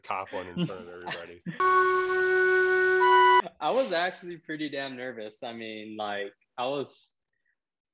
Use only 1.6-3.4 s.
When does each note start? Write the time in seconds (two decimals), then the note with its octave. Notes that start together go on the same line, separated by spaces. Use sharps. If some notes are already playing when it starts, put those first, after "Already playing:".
Already playing: F#4 C#6
3.00 B5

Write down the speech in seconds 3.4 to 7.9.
I was actually pretty damn nervous. I mean, like I was